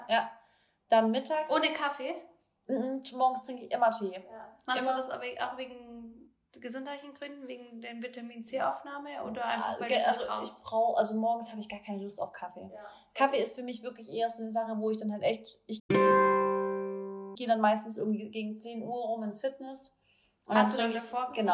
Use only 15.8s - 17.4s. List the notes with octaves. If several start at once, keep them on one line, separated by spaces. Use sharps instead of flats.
G3 C5